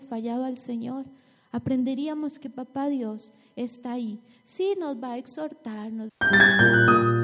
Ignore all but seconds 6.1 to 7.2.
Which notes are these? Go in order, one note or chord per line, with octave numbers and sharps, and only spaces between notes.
G6
G3 A6
G#6
A#2 G6
F#6
A#2 D#6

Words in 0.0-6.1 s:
fallado al Señor. Aprenderíamos que Papá Dios está ahí. Sí, nos va a exhortar, nos